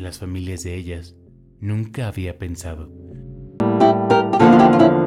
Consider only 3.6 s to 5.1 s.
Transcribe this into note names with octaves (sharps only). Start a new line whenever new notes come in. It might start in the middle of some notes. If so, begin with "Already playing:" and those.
Already playing: A2 G3 A#3
E4 G4
G4 A#4
G4
E2 D3 F3 A#3 F4 A4
F4
E4 G4
F4
C#4 E4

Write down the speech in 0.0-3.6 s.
en las familias de ellas, nunca había pensado.